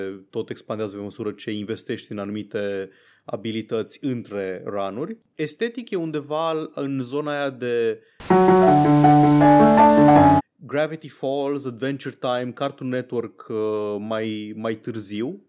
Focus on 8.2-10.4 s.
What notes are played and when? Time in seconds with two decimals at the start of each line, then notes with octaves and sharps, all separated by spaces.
8.30 F#3
8.48 F#3
8.61 E5
8.67 D3 F#5
8.85 D3
9.04 D3 F#5
9.23 D3
9.41 D4 G#5
9.60 A3
9.77 D4 A5
9.97 D3
10.08 F#5
10.15 F#2 G#5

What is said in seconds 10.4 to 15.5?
Gravity Falls, Adventure Time, Cartoon Network uh, mai, mai târziu.